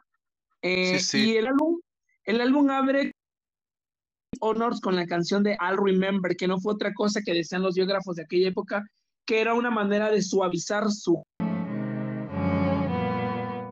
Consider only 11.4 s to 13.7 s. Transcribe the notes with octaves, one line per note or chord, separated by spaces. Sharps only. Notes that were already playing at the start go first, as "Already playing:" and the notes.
Already playing: G#2 F3 A3 C#4
C3 D#3 G#3
F#2 D3 F3 G#3 C#4
A#2 G3 B3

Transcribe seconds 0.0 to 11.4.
sí, Eh, sí. y el álbum, el álbum abre Honors con la canción de I'll Remember, que no fue otra cosa que decían los biógrafos de aquella época, que era una manera de suavizar su